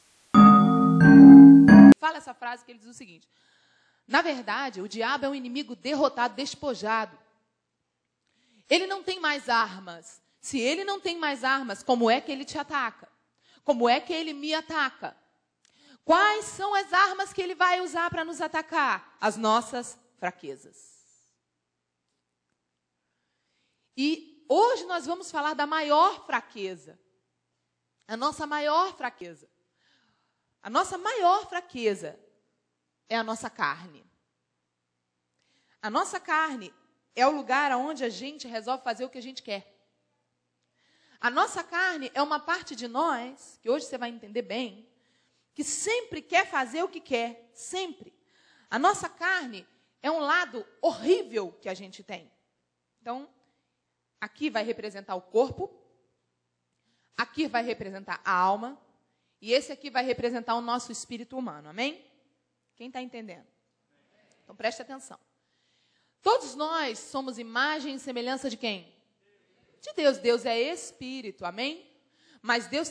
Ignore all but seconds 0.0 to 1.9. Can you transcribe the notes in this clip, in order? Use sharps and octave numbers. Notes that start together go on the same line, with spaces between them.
E3 G#3 C4 D#6
E3 G#3 C#4 G6
F3 G#3 C#4 G#6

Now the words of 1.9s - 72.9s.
fala essa frase que ele diz o seguinte: Na verdade, o diabo é um inimigo derrotado, despojado. Ele não tem mais armas. Se ele não tem mais armas, como é que ele te ataca? Como é que ele me ataca? Quais são as armas que ele vai usar para nos atacar? As nossas fraquezas. E hoje nós vamos falar da maior fraqueza. A nossa maior fraqueza. A nossa maior fraqueza é a nossa carne. A nossa carne é o lugar onde a gente resolve fazer o que a gente quer. A nossa carne é uma parte de nós, que hoje você vai entender bem, que sempre quer fazer o que quer, sempre. A nossa carne é um lado horrível que a gente tem. Então, Aqui vai representar o corpo, aqui vai representar a alma, e esse aqui vai representar o nosso espírito humano. Amém? Quem está entendendo? Então preste atenção. Todos nós somos imagem e semelhança de quem? De Deus. Deus é espírito, amém? Mas Deus